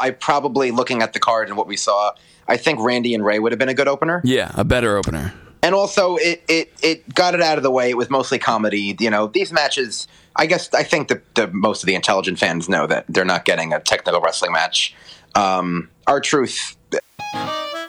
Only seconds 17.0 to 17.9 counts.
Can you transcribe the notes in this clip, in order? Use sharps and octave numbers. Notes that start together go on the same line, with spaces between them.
G#5
A2 D#3 C4 G#5
D#4 D5
E4